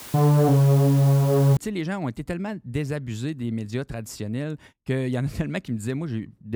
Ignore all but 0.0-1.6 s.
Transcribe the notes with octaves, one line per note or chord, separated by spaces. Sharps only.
D3
C#3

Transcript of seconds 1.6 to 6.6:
Tu sais, les gens ont été tellement désabusés des médias traditionnels qu'il y en a tellement qui me disaient Moi, j'ai